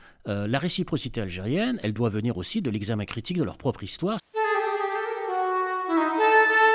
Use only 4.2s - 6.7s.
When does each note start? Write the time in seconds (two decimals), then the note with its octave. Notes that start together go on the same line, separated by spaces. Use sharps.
4.34 A4
4.44 G#4
4.54 G4
4.65 G4
4.73 G#4
4.81 G4
4.96 A4
5.06 A#4
5.26 F#4
5.87 E4
5.97 D#4
6.18 A4
6.48 A4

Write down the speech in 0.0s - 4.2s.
euh, la réciprocité algérienne, elle doit venir aussi de l'examen critique de leur propre histoire